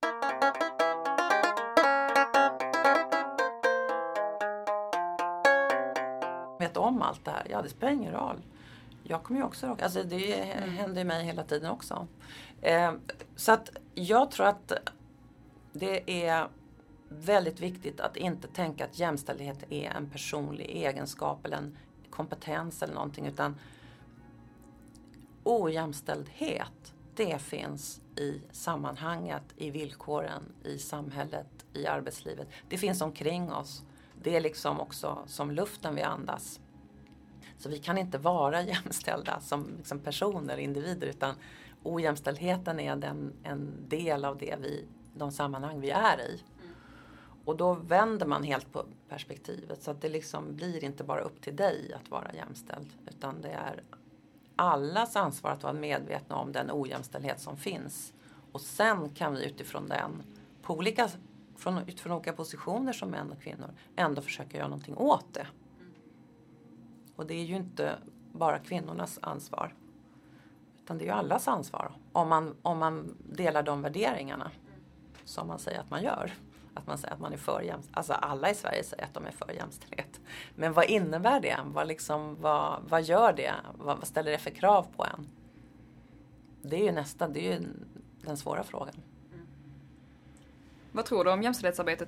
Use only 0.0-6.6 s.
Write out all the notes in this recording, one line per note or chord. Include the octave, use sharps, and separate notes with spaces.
A#3 E4
C#4
C3
C#4
C3
E4
E3 E4
C#4
F4
G#3 G4
F4
A#3
E4
C#4
A#3
C#4
C3 C#4
C3
E4
C3 C#4
E4
C#4 E4
A#3 C5
A#3 C5
E3
G#3
G#3
G#3
F3
F3
C#4 C#5
C3
C3
F3